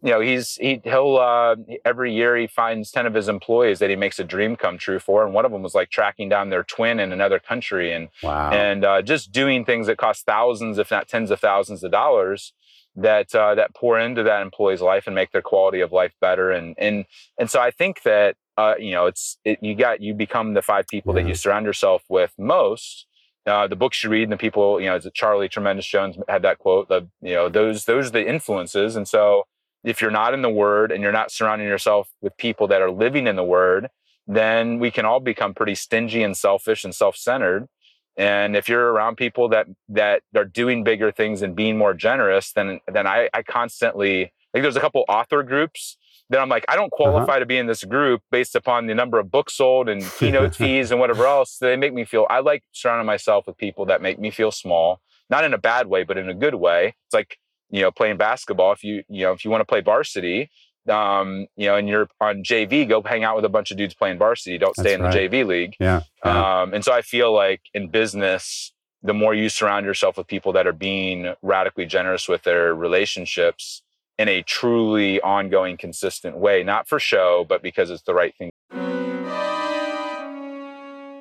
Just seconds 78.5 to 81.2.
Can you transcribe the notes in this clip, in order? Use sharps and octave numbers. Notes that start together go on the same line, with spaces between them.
F#3 B3 C4 B4
D4 D#4 D5 D#5 G5 B5
C#4